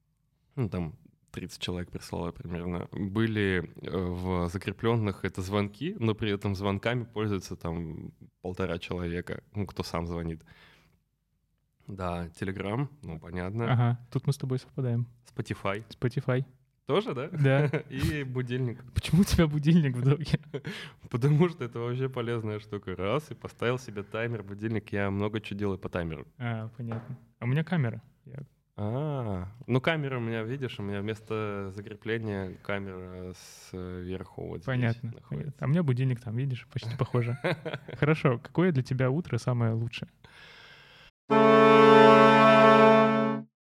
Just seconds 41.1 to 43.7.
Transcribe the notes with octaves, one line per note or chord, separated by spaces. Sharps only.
C#3 A3